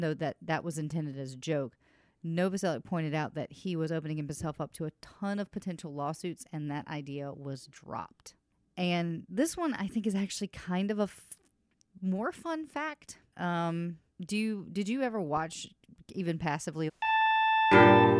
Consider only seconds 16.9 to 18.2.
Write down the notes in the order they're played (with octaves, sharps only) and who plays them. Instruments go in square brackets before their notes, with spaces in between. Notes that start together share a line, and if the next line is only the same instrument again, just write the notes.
[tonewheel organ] A5
[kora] G2 A#2 G5